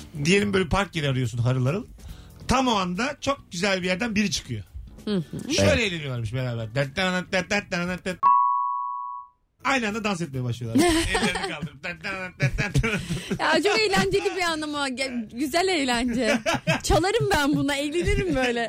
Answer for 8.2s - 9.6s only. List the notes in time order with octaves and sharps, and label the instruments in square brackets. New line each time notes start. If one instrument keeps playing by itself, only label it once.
[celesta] B5 C#6